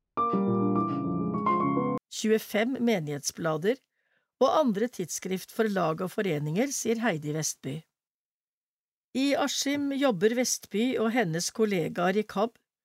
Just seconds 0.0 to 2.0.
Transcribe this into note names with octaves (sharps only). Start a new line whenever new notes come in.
A#3 D6
G3
A#2
D4
E3 D6
C#3
F2
G#3
G#3 C#6
F3 C6
C#3 C#6
B3